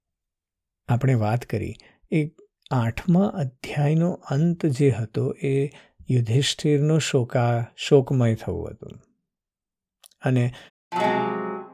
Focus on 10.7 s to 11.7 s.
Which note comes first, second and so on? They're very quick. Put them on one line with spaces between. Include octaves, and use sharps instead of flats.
F3 F#3 G#3 C3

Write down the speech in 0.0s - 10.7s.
આપણે વાત કરી, એ આઠમા અધ્યાયનો અંત જે હતો, એ યુધિષ્ઠિરનો શોકા, શોકમય થવું હતું. અને